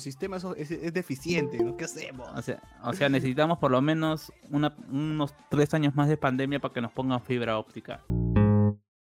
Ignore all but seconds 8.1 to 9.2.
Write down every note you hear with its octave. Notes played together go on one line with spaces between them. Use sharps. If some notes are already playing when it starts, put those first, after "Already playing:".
Already playing: A#1
G#2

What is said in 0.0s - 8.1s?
sistema es, es- es deficiente, ¿no? ¿Qué hacemos? O sea, o sea, necesitamos por lo menos una- unos tres años más de pandemia para que nos pongan fibra óptica